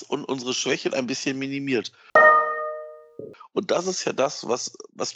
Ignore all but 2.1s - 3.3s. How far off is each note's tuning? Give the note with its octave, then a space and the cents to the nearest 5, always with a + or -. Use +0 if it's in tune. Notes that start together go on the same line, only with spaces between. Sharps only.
A#4 +10 D#5 -20